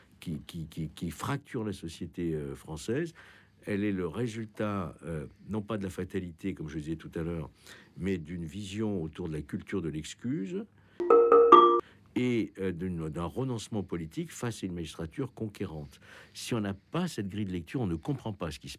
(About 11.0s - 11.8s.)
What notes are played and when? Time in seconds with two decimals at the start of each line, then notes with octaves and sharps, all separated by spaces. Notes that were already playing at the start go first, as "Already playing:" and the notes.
Already playing: F4
11.10 A#4
11.32 A#4
11.52 F4 D6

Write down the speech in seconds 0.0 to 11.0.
qui, qui, qui, fracture la société euh, française, elle est le résultat euh, non pas de la fatalité, comme je disais tout à l'heure, mais d'une vision autour de la culture de l'excuse